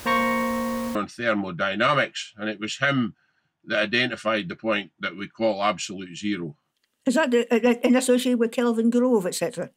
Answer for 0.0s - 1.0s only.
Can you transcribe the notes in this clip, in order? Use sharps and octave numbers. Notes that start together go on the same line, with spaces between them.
A#3 C5 A#5 C#6 A#6 C#7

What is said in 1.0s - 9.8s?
on thermodynamics. And it was him that identified the point that we call absolute zero. Is that the, uh, in association with Kelvin Grove, etc.?